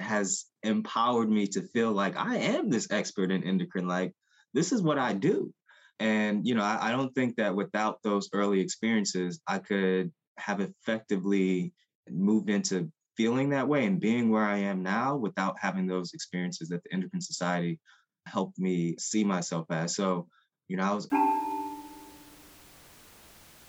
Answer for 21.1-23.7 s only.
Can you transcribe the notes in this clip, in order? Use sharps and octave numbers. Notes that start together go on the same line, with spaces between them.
D4 D#4 G4 G5 A5 A#5